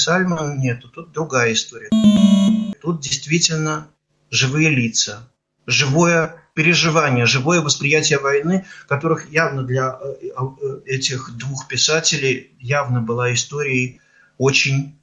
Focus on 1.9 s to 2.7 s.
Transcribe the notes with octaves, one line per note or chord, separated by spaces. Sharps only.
A3
G#3
G3 A3